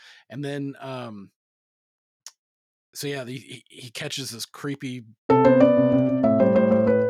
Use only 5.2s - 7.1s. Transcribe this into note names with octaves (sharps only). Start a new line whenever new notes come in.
C3 A4
B3 C5
B3 D5
C3
C3
C3
A2 E5
G3 C5
A2 C5
A2 C5
A2 B4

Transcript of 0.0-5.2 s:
And then um so yeah the, he, he catches this creepy